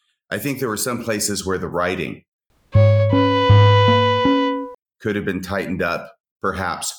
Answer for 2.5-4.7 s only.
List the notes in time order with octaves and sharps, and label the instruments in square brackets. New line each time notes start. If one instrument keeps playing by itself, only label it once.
[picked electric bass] G#2 [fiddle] C#5
[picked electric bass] C#4 [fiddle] B4
[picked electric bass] G#2
A#3
C#4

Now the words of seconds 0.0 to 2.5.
I think there were some places where the writing